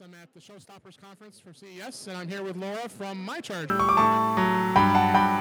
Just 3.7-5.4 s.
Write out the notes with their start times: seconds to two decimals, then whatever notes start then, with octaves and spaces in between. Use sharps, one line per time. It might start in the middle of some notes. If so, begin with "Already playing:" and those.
Already playing: A2 G3 E6 G6
3.79 C#6
3.89 D6
3.97 A2 A5 C#6
4.37 F#3
4.76 G2 G5 B5
4.95 F#5 A5
5.14 G2 G5 B5